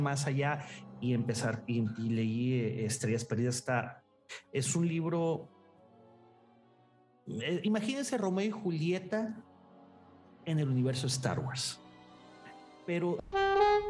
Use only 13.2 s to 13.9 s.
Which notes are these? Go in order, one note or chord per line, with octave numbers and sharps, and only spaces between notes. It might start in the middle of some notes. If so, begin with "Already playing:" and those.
G4
G4
G#4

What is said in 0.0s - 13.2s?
más allá y empezar y, leí eh, Estrellas Perdidas. Está, es un libro. Eh, imagínense Romeo y Julieta en el universo Star Wars. Pero